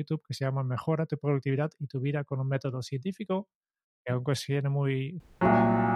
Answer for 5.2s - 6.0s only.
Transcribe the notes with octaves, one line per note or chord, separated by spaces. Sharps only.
C2 A#2 F#3